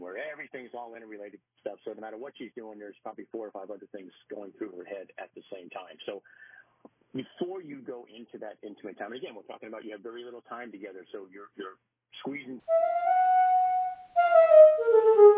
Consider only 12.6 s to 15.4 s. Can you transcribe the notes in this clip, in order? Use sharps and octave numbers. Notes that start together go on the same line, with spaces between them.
E5
F5
F5
F#5
F5
E5
D#5
A#4
A4
A4
G#4